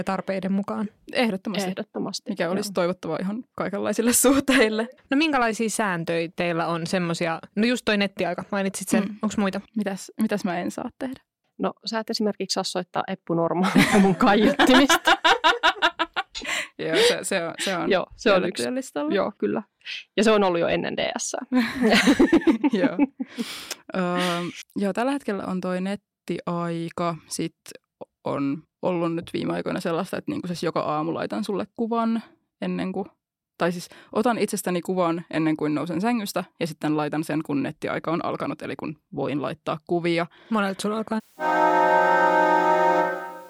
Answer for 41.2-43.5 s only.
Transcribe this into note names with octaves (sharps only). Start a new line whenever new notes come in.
F3 F#3 C4 D#4